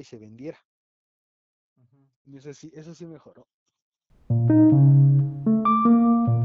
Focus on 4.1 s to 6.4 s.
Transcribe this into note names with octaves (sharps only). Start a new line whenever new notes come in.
A#2
D#4
C#3
A3
D6
A#3
A#2